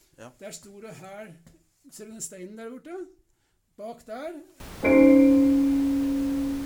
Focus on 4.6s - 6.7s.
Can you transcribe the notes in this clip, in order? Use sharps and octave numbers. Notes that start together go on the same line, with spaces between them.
C#4 D#4 C5 C7 D7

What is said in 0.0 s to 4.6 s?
Ja. der sto det her Ser du den steinen der borte? Bak der